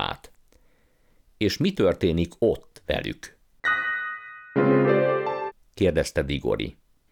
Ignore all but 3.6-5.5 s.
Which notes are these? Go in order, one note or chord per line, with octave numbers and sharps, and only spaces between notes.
D#6 F#6 A#6 B6
C#3 G#3 C4 F4 B4
G4 A4 C5 D5
A5